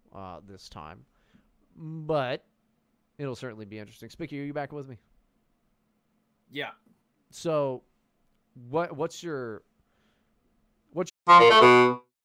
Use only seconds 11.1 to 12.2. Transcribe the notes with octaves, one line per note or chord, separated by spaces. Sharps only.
F3
A#2
A3
B2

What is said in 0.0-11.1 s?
uh, this time, but it'll certainly be interesting. Spicky, are you back with me? Yeah. So, what what's your what's